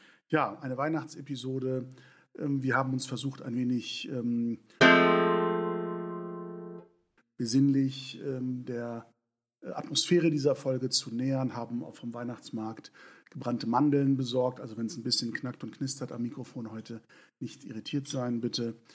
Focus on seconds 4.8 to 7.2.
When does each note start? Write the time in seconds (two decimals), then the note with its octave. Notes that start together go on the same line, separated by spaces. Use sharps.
4.81 F3 G#3 A3 C4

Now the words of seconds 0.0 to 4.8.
Ja, eine Weihnachtsepisode. Ähm, Wir haben uns versucht, ein wenig ähm,